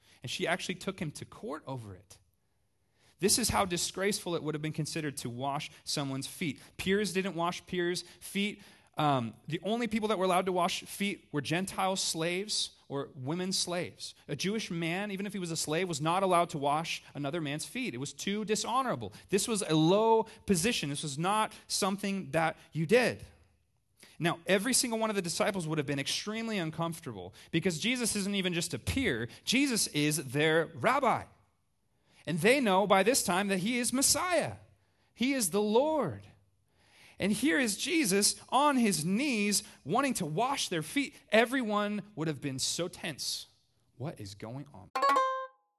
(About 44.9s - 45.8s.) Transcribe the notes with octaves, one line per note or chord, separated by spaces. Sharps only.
C4
C#5
C#4
C5